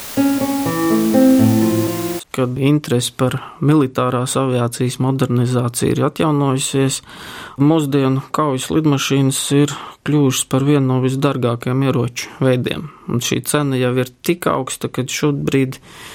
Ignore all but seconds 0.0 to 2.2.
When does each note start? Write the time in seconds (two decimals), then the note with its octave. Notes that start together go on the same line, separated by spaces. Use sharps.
0.17 C#4
0.41 C#4
0.66 E3
0.90 A3
1.14 C4
1.38 A2
1.62 F3
1.87 F3